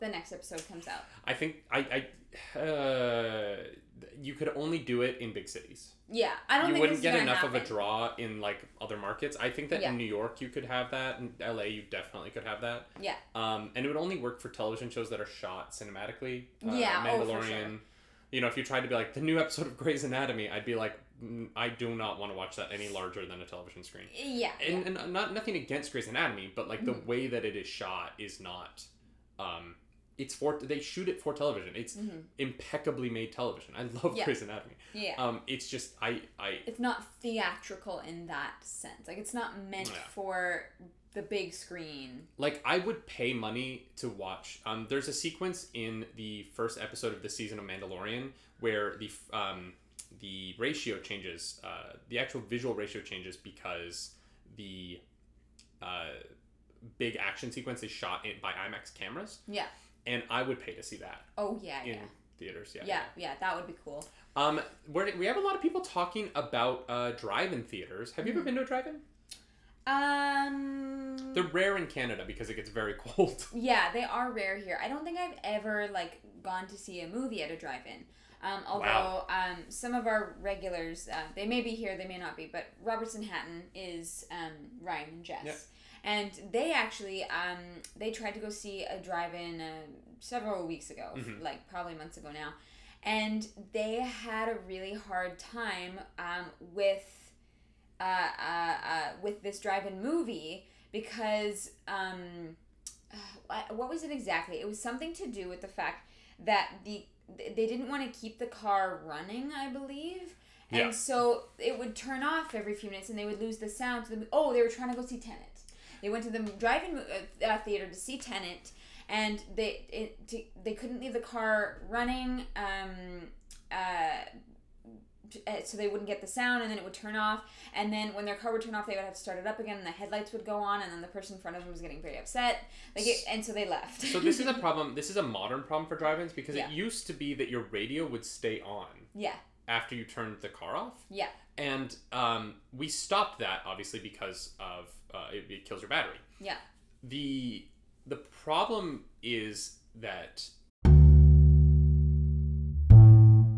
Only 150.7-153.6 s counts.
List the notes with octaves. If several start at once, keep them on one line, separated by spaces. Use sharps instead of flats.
D2
A2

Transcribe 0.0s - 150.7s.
the next episode comes out. I think I, I uh, you could only do it in big cities. Yeah, I don't You think wouldn't it's get enough of a draw in like other markets. I think that Yeah. in New York you could have that. In LA you definitely could have that. Yeah, Um, and it would only work for television shows that are shot cinematically. Uh, Yeah, oh, for Mandalorian. sure. You know, if you tried to be like the new episode of Grey's Anatomy, I'd be like, "Mm, I do not want to watch that any larger than a television screen. yeah, and, and not nothing against Grey's Anatomy, but like Mm-hmm. the way that it is shot is not. Um, it's for they shoot it for television. It's impeccably made television. I love Mm-hmm. Yeah. Grey's Anatomy. yeah. Um, it's just I I it's not theatrical in that sense. Like it's not meant Yeah. for the big screen. like I would pay money to watch. Um, there's a sequence in the first episode of the season of Mandalorian where the um, the ratio changes. Uh, the actual visual ratio changes because the uh, big action sequence is shot in, by IMAX cameras, Yeah. and I would pay to see that. Oh yeah, in yeah. theaters. Yeah. Yeah, yeah, that would be cool. Um, we have a lot of people talking about uh, drive-in theaters. Have you Mm-hmm. ever been to a drive-in? Um They're rare in Canada because it gets very cold. Yeah, they are rare here. I don't think I've ever like gone to see a movie at a drive-in. Um, although Wow. um, some of our regulars, uh, they may be here, they may not be, but Robertson Hatton is um, Ryan and Jess. Yep. And they actually, um, they tried to go see a drive-in uh, several weeks ago, Mm-hmm. like probably months ago now, and they had a really hard time um, with uh, uh, uh, with this drive-in movie because um, uh, what was it exactly? It was something to do with the fact that the they didn't want to keep the car running, I believe. And so it would turn off every few minutes, and they would lose the sound. To the oh, they were trying to go see Tenet. They went to the drive-in uh, theater to see Tenet, and they it, to, they couldn't leave the car running. Um, uh, so they wouldn't get the sound and then it would turn off and then when their car would turn off they would have to start it up again and the headlights would go on and then the person in front of them was getting very upset like it, and so they left So this is a problem. This is a modern problem for drive-ins because Yeah. it used to be that your radio would stay on yeah after you turned the car off, yeah and um, we stopped that obviously because of uh, it, it kills your battery. yeah the The problem is that